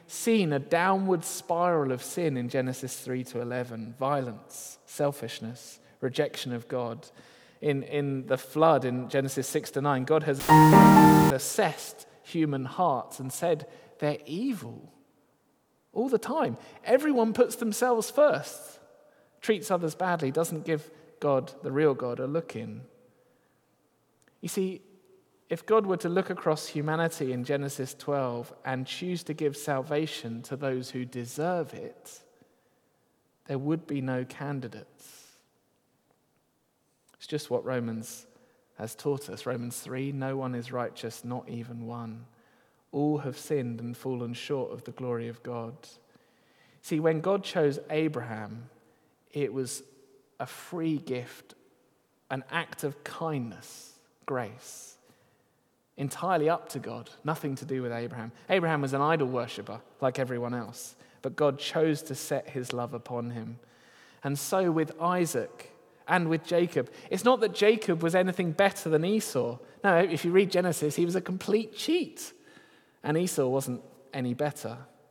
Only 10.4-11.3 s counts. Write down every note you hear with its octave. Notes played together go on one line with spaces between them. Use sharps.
D#3 A#5
G3 A#3 D#4 A#5
D#3 A5